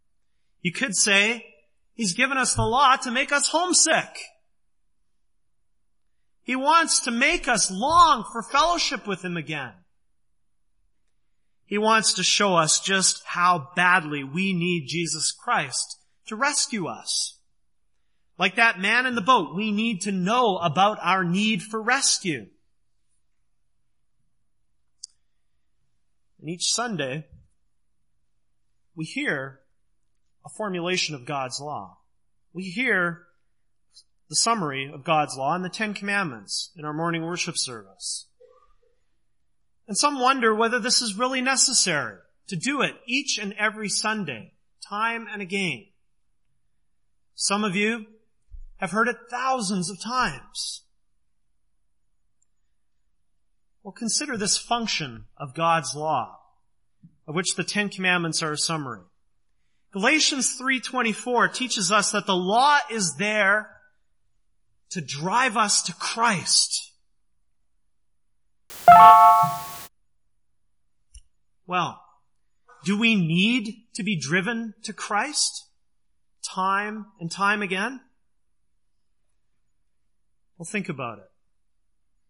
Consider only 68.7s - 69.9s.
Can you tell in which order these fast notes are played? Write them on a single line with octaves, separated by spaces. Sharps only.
F5 E6 A5 C#6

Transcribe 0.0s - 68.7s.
You could say, He's given us the law to make us homesick. He wants to make us long for fellowship with Him again. He wants to show us just how badly we need Jesus Christ to rescue us. Like that man in the boat, we need to know about our need for rescue. And each Sunday, we hear a formulation of God's law. We hear the summary of God's law in the Ten Commandments in our morning worship service. And some wonder whether this is really necessary to do it each and every Sunday, time and again. Some of you have heard it thousands of times. Well, consider this function of God's law, of which the Ten Commandments are a summary. Galatians 3.24 teaches us that the law is there to drive us to Christ.